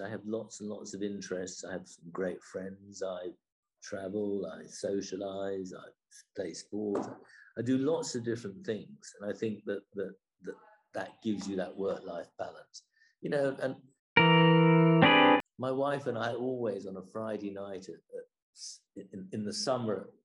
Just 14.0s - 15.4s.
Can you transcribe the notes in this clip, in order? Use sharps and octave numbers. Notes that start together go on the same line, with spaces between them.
E3 A#4
C4 D4 G4 G#4 B4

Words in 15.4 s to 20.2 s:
my wife and I always on a Friday night at, at, in, in the summer